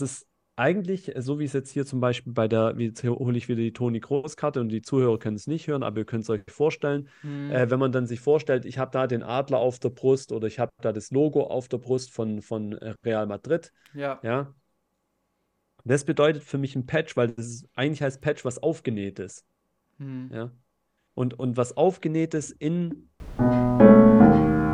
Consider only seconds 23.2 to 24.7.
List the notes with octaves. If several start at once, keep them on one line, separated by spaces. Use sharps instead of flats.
B2
A3 C#4
D#2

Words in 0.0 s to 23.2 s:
es eigentlich, so wie es jetzt hier zum Beispiel bei der, wie jetzt hole ich wieder die Toni Großkarte und die Zuhörer können es nicht hören, aber ihr könnt es euch vorstellen, mhm. äh, wenn man dann sich vorstellt, ich habe da den Adler auf der Brust oder ich habe da das Logo auf der Brust von, von Real Madrid, ja. ja, das bedeutet für mich ein Patch, weil das ist, eigentlich heißt Patch was aufgenähtes. Hm. Ja. Und, und was aufgenähtes in